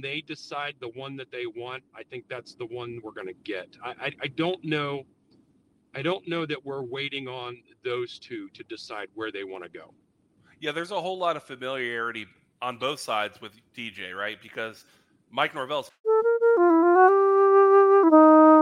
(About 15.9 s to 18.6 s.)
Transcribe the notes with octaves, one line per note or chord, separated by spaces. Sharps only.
A4
A#4
A#4
F4
E4
F4
F#4
G4
E4
D#4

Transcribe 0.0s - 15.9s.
they decide the one that they want, I think that's the one we're going to get. I, I I don't know. I don't know that we're waiting on those two to decide where they want to go yeah, there's a whole lot of familiarity on both sides with DJ, right? Because Mike Norvell's